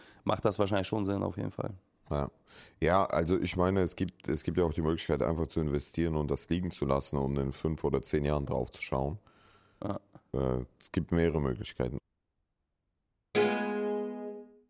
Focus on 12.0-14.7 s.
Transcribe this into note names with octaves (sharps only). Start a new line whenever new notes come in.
G#3 B3 F4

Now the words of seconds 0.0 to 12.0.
macht das wahrscheinlich schon Sinn, auf jeden Fall. Ja. ja, also ich meine, es gibt, es gibt ja auch die Möglichkeit, einfach zu investieren und das liegen zu lassen, um in fünf oder zehn Jahren drauf zu schauen. Ja. Äh, es gibt mehrere Möglichkeiten.